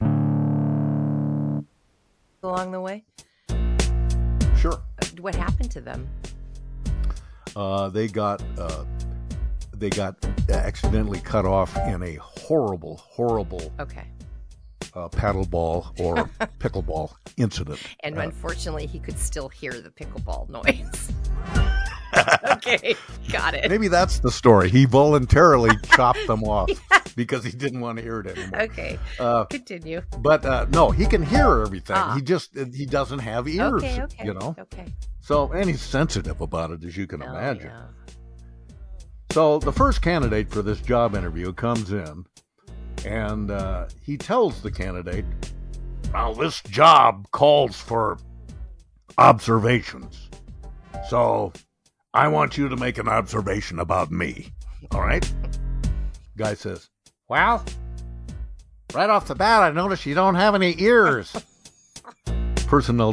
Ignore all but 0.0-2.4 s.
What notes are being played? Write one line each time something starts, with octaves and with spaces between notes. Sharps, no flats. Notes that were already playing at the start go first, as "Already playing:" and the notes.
A2 D3